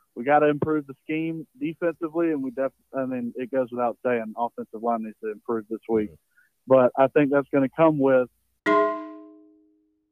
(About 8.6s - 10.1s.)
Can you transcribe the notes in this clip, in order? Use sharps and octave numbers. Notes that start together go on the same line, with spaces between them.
D#4 G#4 E5 C6